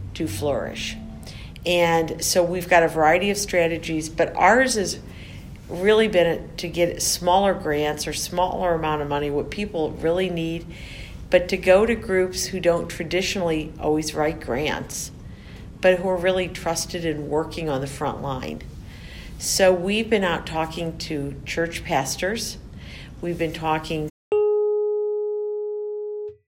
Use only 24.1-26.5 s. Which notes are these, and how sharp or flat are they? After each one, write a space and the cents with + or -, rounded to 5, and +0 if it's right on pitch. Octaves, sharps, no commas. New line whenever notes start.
G#4 +15